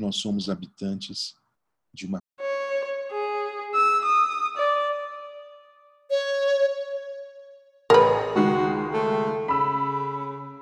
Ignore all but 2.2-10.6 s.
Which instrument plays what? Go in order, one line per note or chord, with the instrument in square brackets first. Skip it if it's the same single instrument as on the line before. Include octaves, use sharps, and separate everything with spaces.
[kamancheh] C#5
G#4
E6
D#6
D5
[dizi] C#5
[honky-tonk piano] A1 G#4 [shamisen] A#4 B4
[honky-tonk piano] C#2 D#3 G#3 [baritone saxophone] F#4
[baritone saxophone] A3
[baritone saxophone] C#3 [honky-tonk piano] B5 E6